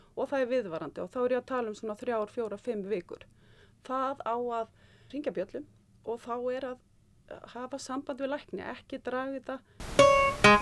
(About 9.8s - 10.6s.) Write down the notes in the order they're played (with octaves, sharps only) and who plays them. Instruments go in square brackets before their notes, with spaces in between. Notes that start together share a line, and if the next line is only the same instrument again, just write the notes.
[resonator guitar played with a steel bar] C#5
G#3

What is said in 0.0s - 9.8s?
og það er viðvarandi og þá er ég að tala um svona þrjár, fjóra, fimm vikur. Það á að ringja bjöllum og þá er að hafa samband við lækni, ekki draga þetta